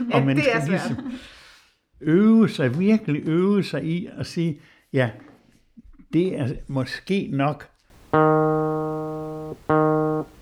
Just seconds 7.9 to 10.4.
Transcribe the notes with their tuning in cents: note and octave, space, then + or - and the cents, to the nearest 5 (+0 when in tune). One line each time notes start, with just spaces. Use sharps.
D#3 -5
D#3 -10